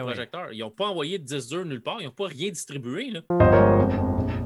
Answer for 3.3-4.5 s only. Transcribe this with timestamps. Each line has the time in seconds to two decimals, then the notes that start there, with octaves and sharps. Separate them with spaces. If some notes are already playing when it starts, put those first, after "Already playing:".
Already playing: F3
3.40 G1 C5 D#5
3.52 A#4 C#5
3.59 G#3
3.78 F2
3.97 F2
4.16 A#1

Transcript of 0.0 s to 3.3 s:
projecteurs. Ils n'ont pas envoyé de disques durs nulle part. Ils n'ont pas rien distribué.